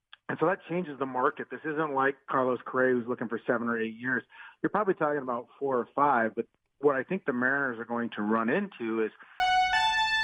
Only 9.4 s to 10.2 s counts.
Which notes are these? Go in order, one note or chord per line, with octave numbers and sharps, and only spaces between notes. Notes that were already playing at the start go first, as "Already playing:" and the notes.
Already playing: F#5
A5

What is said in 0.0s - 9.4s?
And so that changes the market. This isn't like Carlos Correa who's looking for seven or eight years. You're probably talking about four or five. But what I think the Mariners are going to run into is